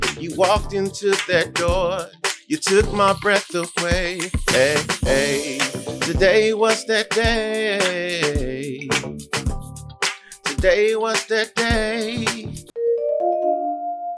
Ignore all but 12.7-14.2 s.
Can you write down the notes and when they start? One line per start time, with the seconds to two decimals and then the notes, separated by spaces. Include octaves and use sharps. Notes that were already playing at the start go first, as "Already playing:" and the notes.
12.76 A#4
12.87 C5
12.98 D5
13.09 D#5
13.20 F4 F5
13.32 D#5
13.42 D4 F5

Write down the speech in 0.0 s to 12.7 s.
you walked into that door. You took my breath away. Hey, hey. Today was that day. Today was that day.